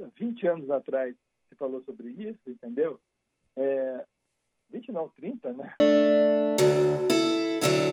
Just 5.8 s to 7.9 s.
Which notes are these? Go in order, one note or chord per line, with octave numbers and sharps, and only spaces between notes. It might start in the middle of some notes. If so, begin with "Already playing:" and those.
Already playing: A3 D4
D2 D3 F#3
E4 A4
D2 D3 F#3 E4 A4